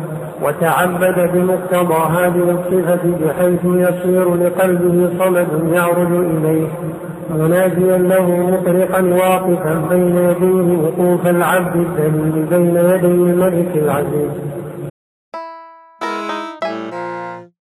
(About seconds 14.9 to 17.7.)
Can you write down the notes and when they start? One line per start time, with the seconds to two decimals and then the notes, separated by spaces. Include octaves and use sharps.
15.34 E4
16.01 G#3 B3 E4 A#4
16.29 D#4
16.62 A2 G3 E5 G#5
16.91 A#2 F3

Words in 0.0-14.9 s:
وتعبد بمقتضى هذه الصفة بحيث يصير لقلبه صمد يعرج إليه. مناديا له مطرقا واقفا بين يديه وقوف العبد الذليل بين يدي الملك العزيز.